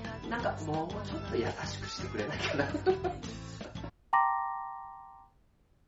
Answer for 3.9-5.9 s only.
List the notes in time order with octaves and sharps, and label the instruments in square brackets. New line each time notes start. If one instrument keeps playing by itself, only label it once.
[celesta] G5 A5 A#5 C6 D6 A#6